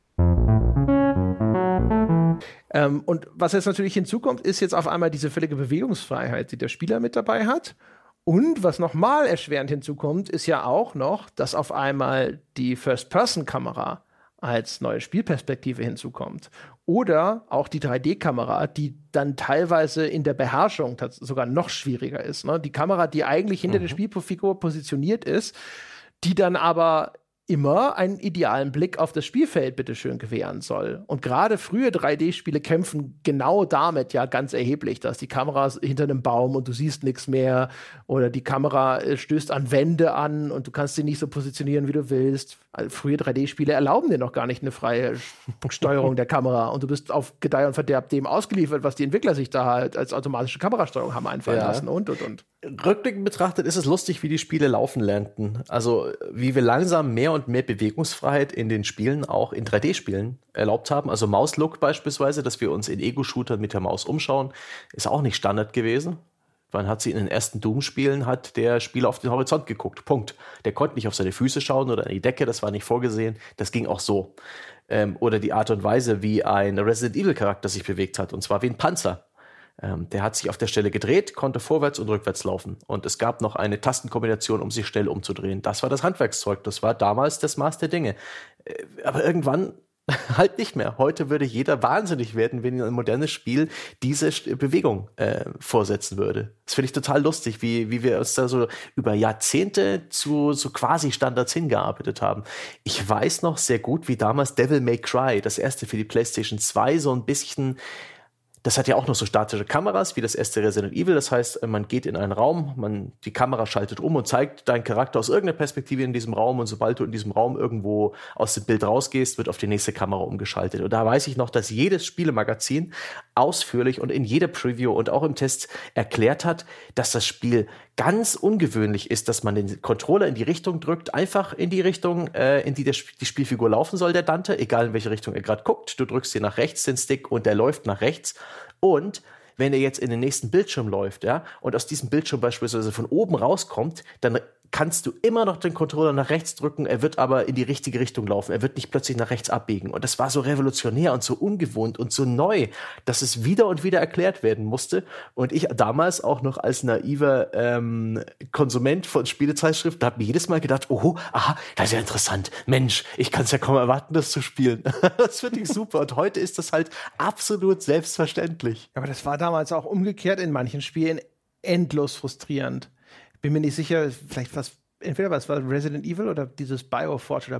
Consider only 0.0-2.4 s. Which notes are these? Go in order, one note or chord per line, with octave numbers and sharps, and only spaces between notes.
F2
A#1
A2
A#1
C#3
C#4
F#2
A2
F#3
A#1
A3
E3